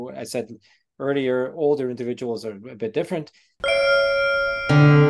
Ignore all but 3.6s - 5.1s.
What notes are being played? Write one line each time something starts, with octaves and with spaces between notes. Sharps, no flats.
C#5 E5 F6 C7 D7
D3 C4 G5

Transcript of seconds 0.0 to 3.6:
I said earlier, older individuals are a bit different.